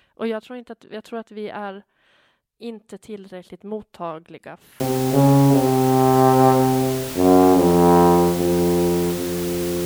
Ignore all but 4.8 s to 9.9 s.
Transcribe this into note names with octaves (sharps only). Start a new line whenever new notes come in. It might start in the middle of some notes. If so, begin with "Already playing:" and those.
Already playing: C3
C#3
C3
F#2
F2
F2
F2